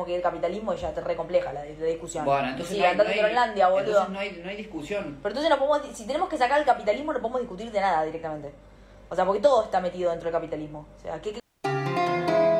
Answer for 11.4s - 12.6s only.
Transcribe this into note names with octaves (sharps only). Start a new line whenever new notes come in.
C#3 G4
F3
F4
E2
G#3 E4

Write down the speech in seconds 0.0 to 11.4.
que ir al capitalismo y ya te re compleja la, la discusión. Bueno, entonces sí, no hay, no hay- Groenlandia, boludo. entonces no hay, no hay discusión. Pero entonces no podemos, si tenemos que sacar el capitalismo, no podemos discutir de nada directamente. O sea, porque todo está metido dentro del capitalismo. O sea, ¿qué, qué